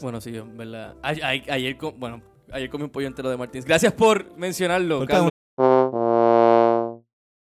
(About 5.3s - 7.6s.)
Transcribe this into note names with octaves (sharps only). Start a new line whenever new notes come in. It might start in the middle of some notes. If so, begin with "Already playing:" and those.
C3
A#2